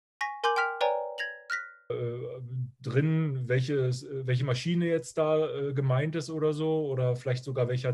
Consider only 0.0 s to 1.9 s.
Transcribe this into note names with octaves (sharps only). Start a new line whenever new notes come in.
G#5 C#6 A#6 B6
A#4 G#5 C6 D6 G6 F#7
G5 C6 F6 B6 F7
B4 C#5 D5 G5 G#5 A#5
G#6 A#6 F7 F#7
F6 F#6 A#6 B6